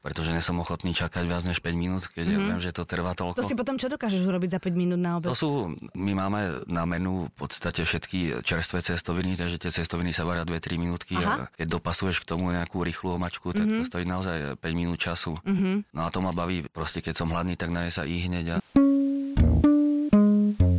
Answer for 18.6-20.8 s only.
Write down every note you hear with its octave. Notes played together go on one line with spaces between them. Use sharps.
C#4
A1 D#2
D4
G#3
F2